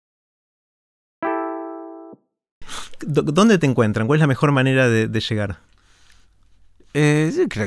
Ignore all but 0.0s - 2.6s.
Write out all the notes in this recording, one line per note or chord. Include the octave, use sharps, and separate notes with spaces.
E4 G4 A4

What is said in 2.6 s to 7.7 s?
¿dó- ¿dónde te encuentran? ¿Cuál es la mejor manera de, de llegar? Eh, yo creo